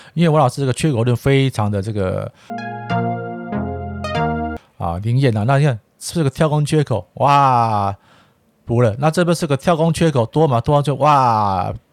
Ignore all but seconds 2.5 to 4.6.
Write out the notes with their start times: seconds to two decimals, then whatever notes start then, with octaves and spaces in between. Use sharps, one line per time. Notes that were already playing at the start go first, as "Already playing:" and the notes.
Already playing: A#2 G#3 F5
2.58 G#5
2.90 A#2 F3 A#3 F5
3.52 F2 C3 G#3
4.04 D#5
4.15 D#2 D#3 A#3 F5